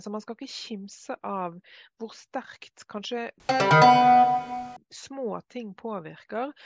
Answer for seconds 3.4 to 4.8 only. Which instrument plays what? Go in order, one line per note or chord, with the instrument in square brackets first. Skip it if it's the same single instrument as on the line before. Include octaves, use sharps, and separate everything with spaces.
[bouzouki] C4
G3
D#3
B3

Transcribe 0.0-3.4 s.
Så man skal ikke kimse av hvor sterkt kanskje